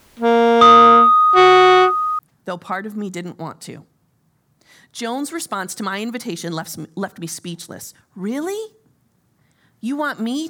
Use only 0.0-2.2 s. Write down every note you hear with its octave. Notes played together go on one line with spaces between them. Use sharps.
A#3
D#6
F#4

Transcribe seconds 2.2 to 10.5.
though part of me didn't want to. Joan's response to my invitation left, left me speechless. Really? You want me